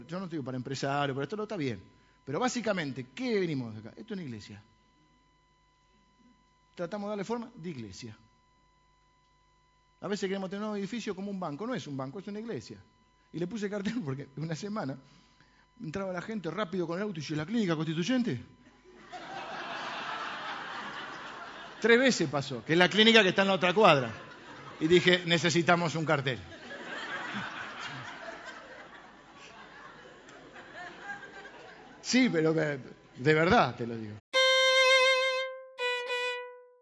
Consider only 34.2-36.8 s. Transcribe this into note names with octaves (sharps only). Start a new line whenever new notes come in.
C5
B4
B4